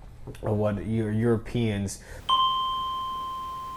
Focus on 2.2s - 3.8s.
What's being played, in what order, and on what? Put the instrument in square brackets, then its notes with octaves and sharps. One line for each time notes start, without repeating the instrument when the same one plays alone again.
[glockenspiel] C6 G7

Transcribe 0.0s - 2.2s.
what your Europeans